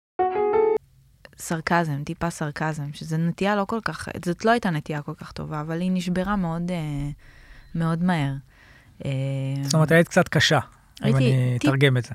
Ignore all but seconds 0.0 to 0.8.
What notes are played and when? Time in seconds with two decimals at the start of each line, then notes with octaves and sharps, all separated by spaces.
0.19 F#4
0.35 G#4
0.53 A4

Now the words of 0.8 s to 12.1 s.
סרקזם, טיפה סרקזם, שזו נטייה לא כל כך, זאת לא הייתה נטייה כל כך טובה, אבל היא נשברה מאוד, אה, מאוד מהר. אה, זאת אומרת, היית קצת קשה, אם אני אתרגם את זה.